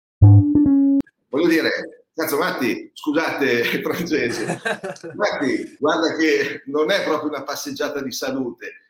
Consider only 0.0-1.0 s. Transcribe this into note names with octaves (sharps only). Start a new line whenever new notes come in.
G#2 D4
D4
C#4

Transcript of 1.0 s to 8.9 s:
voglio dire, cazzo Matti, scusate francese, Matti, guarda che non è proprio una passeggiata di salute,